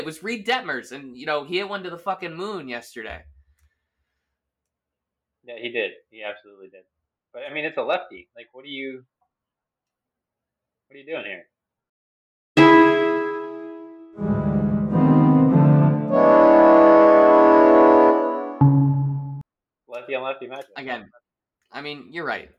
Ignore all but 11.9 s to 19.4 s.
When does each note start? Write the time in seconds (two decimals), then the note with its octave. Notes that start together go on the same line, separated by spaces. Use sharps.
12.57 E4 G#4 E5
14.18 D2 G#2 E3 G3 G#3
14.91 C3 D#3 F3 B3 C4
15.48 D3 F3 A3
16.11 G#3 B3 D4 E4 C#5
18.61 C#3